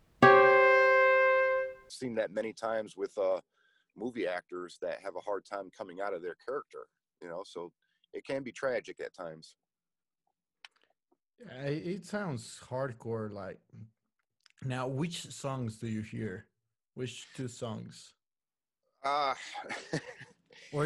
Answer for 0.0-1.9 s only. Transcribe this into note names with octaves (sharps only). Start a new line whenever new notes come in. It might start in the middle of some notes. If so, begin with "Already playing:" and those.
G4 C5 C#5